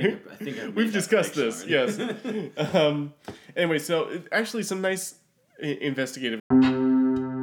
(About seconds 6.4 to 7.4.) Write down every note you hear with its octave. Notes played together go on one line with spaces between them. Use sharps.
C3